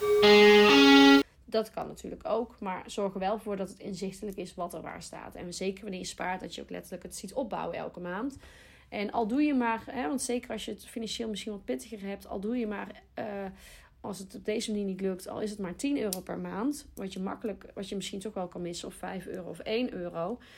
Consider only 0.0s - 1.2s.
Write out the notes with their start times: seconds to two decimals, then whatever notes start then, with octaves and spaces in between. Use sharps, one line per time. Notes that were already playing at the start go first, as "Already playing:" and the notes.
Already playing: G#4
0.24 G#3
0.70 C#4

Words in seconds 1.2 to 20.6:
Dat kan natuurlijk ook, maar zorg er wel voor dat het inzichtelijk is wat er waar staat. En zeker wanneer je spaart, dat je ook letterlijk het ziet opbouwen elke maand. En al doe je maar, hè, want zeker als je het financieel misschien wat pittiger hebt, al doe je maar, uh, als het op deze manier niet lukt, al is het maar 10 euro per maand, wat je makkelijk, wat je misschien toch wel kan missen, of 5 euro of 1 euro.